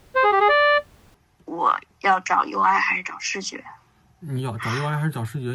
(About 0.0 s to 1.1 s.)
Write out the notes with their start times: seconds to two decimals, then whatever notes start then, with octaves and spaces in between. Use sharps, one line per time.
0.15 C5
0.24 G#4
0.32 G4
0.41 G#4
0.49 D5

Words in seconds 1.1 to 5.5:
我要找 UI 还是找视觉？你要找 UI 还是找视觉？